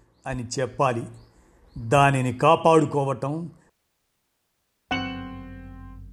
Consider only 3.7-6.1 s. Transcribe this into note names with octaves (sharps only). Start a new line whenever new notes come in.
G1 F#2 C4 F#5 E7 F#7